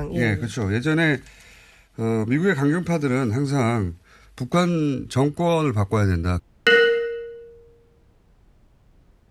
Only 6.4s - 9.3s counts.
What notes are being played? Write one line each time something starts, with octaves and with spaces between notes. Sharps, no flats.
A#4 F#6 A#6 C7 E7 F#7